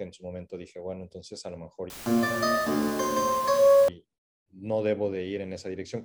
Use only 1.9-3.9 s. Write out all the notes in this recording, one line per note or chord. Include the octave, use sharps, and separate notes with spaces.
A#2
D5
D#5
D2
C5
C5
C#5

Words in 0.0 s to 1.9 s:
que en su momento dije, bueno, entonces a lo mejor